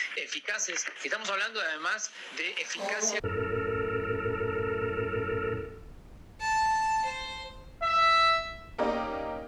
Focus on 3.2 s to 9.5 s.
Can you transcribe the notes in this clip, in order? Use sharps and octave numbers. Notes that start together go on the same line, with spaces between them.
F#2 A2 A4 A#4
A5
C5
E5
A#3 C#4 D#4 G4 D5 D#5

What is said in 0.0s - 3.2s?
eficaces. Estamos hablando además de eficacia